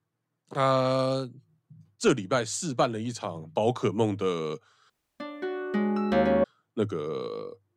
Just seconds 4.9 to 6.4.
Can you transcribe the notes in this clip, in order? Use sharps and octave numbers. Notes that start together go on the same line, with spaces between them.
D4
F#4
G#3
E6
D#2
C#4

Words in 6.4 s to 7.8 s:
那个